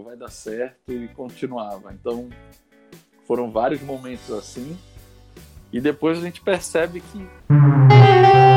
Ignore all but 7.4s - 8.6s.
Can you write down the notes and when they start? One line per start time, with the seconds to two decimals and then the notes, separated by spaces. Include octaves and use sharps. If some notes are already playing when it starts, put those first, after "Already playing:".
7.50 D3
7.63 C#3
7.76 C3
7.90 B2 G#4
8.01 G4
8.12 F#4
8.23 G4
8.33 C3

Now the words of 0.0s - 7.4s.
vai dar certo e continuava. Então, foram vários momentos assim. E depois a gente percebe que